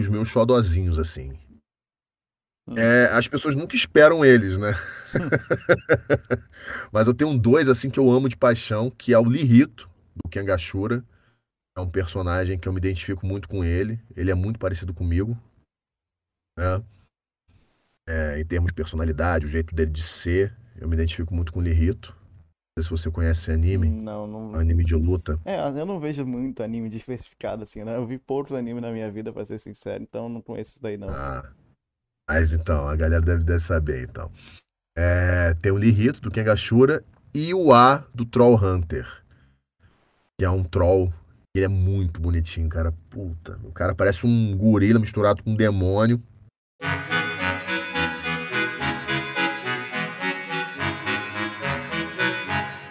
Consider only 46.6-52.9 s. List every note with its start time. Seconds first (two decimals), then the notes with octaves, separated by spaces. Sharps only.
46.81 F#2 C#3 E3
47.09 G#2 E3 B3 G#4 B4
47.38 F#2 F#3 B3
47.66 F#3 E4 B4
47.94 E2 E3 C#4 E4 B4
48.23 E3 B3 G#4 B4
48.51 B2 G#3 E4 G#4 B4
48.79 E2 C#3 G#3 C#4 E4
49.07 C#3 G#3 E4 G#4 B4
49.35 F#3 C#4 E4 G#4 B4
49.64 B2 B3 G#4
49.92 E3 G#3 B3
50.19 F#3 C#4 F#4
50.48 E3 C#4 F#4 B4
50.77 F#2 C#3 G#3 E4
51.05 G#2 G#3 C#4 F#4 B4
51.33 G#2 G#3 E4
51.61 E2 C#3 F#3
51.90 E3 G#3 E4
52.17 B2 F#3 E4 B4
52.46 F#2 C#3 G#3 C#4